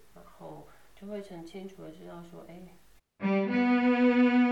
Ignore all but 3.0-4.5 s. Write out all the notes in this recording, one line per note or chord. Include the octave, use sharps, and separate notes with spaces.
G3
B3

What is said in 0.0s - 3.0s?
然后就会很清楚的知道说，哎，